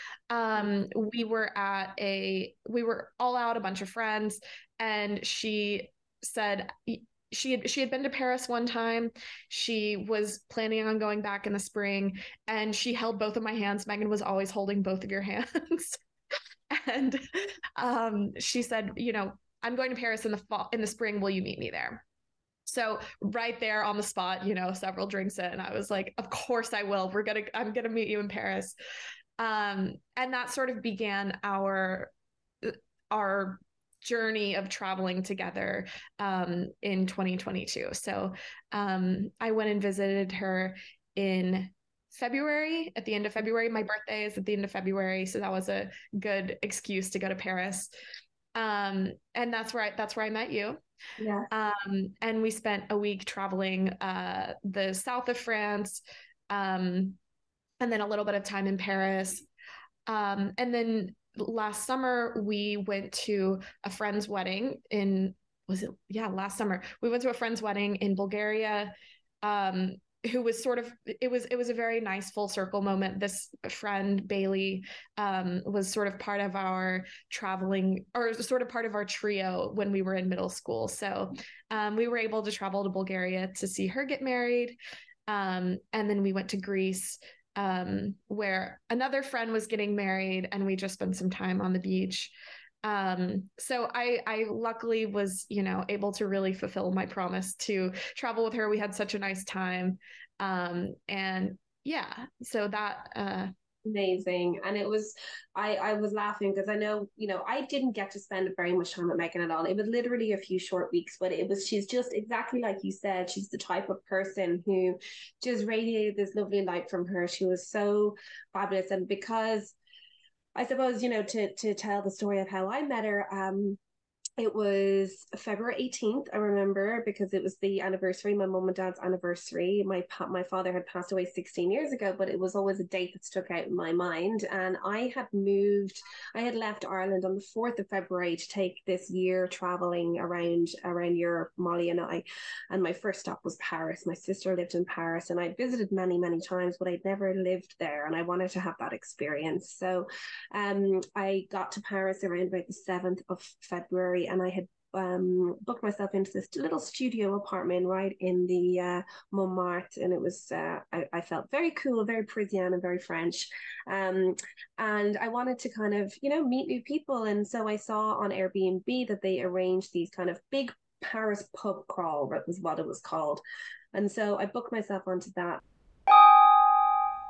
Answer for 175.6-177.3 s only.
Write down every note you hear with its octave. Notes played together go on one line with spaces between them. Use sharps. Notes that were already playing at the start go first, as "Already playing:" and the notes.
G5 G#5 D#6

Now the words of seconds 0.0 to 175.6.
um, we were at a we were all out a bunch of friends and she said she had she had been to Paris one time. She was planning on going back in the spring, and she held both of my hands. Megan was always holding both of your hands, and um, she said, "You know, I'm going to Paris in the fall in the spring. Will you meet me there?" So right there on the spot, you know, several drinks in, I was like, "Of course I will. We're gonna I'm gonna meet you in Paris," um, and that sort of began our our journey of traveling together um, in 2022. So um, I went and visited her in February, at the end of February. My birthday is at the end of February, so that was a good excuse to go to Paris. Um, and that's where I, that's where I met you. Yeah. Um, and we spent a week traveling uh, the south of France, um, and then a little bit of time in Paris. Um, and then last summer we went to a friend's wedding in was it yeah last summer we went to a friend's wedding in bulgaria um, who was sort of it was it was a very nice full circle moment. This friend bailey um, was sort of part of our traveling or sort of part of our trio when we were in middle school. So um, we were able to travel to bulgaria to see her get married. Um, and then we went to greece um, where another friend was getting married and we just spent some time on the beach. Um, so I, I luckily was, you know, able to really fulfill my promise to travel with her. We had such a nice time. Um, and yeah, so that, uh, amazing and it was i i was laughing because i know you know i didn't get to spend very much time with megan at all it was literally a few short weeks but it was she's just exactly like you said she's the type of person who just radiated this lovely light from her she was so fabulous and because I suppose you know to to tell the story of how I met her. Um, it was February 18th, I remember, because it was the anniversary, my mom and dad's anniversary. My my father had passed away 16 years ago, but it was always a date that stuck out in my mind. And I had moved, I had left Ireland on the 4th of February to take this year traveling around around Europe, Molly and I. And my first stop was Paris. My sister lived in Paris, and I'd visited many, many times, but I'd never lived there. And I wanted to have that experience. So um, I got to Paris around about the 7th of February and I had um, booked myself into this little studio apartment right in the uh, Montmartre, and it was uh, I, I, felt very cool, very Parisian, and very French. Um, and I wanted to kind of you know meet new people, and so I saw on Airbnb that they arranged these kind of big Paris pub crawl, that was what it was called. And so I booked myself onto that.